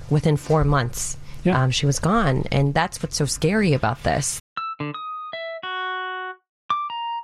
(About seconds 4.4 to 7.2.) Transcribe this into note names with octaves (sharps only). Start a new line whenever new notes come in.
E6
D3
D#6
E5
F#4
D6
A#5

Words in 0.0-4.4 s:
Within four months, um, she was gone, and that's what's so scary about this.